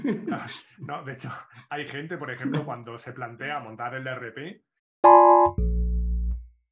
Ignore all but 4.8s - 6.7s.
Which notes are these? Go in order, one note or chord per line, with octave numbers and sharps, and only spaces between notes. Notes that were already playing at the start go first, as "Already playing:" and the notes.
F4 D5 G#5 A5 B5 C6
A#1